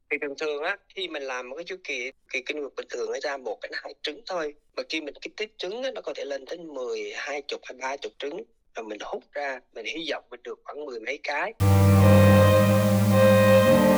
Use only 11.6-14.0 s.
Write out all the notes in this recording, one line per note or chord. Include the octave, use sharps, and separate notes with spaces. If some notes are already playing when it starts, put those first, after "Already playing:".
Already playing: G2 D#3 G3
C5 D#5
G#2 G3
C5 D#5
D#2 D3 G3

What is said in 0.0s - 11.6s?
Thì thường thường á, khi mình làm một cái chu kỳ kỳ kinh nguyệt bình thường nó ra một đến hai trứng thôi. Mà khi mình kích thích trứng á, nó có thể lên đến 10, 20 hay 30 trứng rồi mình hút ra, mình hy vọng mình được khoảng mười mấy cái.